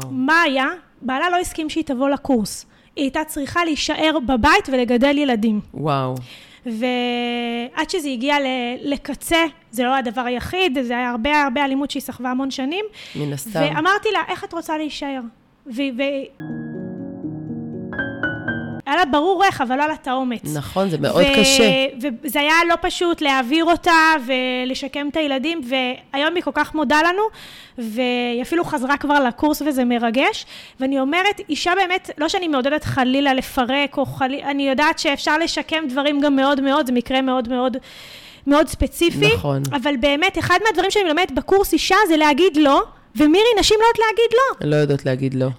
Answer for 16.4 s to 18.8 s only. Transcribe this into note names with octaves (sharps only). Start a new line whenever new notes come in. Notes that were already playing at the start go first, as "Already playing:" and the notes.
Already playing: D#3 C#4 G#6
A#3
F#3
C#4
D#3
A#3
F#3
G#6
C#4 G6
D#3 F#6
A#3 G6